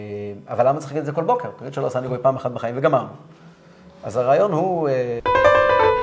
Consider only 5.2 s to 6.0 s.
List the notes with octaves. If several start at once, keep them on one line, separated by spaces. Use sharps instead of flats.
B4
C5
D5
C5
B4
A4
B4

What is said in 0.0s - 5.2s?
אבל למה צריך להגיד את זה כל בוקר? תגיד שלא עשה גוי פעם אחת בחיים וגמרנו. אז הרעיון הוא, אה,